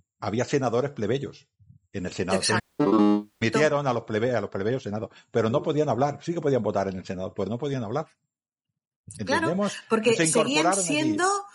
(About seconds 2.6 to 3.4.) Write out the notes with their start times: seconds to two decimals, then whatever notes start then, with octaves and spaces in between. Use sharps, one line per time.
2.80 D3
2.86 G2
2.92 A2
2.98 G#2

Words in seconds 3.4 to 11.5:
Permitieron a los plebeyos, a los plebeyos Senado, pero no podían hablar. Sí que podían votar en el Senado, pero no podían hablar. Claro. Porque Se seguían allí. siendo,